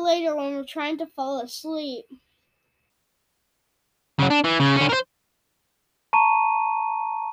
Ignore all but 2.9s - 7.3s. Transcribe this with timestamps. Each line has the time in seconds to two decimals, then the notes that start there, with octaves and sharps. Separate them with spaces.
4.19 C#3 F#3
4.31 D4
4.45 E3
4.60 C#3
4.76 D3 C#4
4.89 A#4 C5
6.13 A5 A#5 C#6 D#7